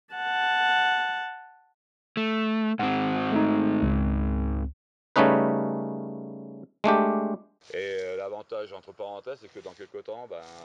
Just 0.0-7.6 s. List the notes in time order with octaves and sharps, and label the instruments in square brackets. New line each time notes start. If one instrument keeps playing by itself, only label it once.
[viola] F#5 A5
[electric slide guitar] A3
[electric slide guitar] G#2 C4 [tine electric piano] F#5
[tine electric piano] A3 D#4
C#2
[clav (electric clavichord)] C#3 G3 A3 C#4 D#4 B4
G#3 A3 D4 G4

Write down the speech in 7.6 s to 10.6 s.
Et euh, l'avantage entre parenthèses c'est que dans quelques temps ben,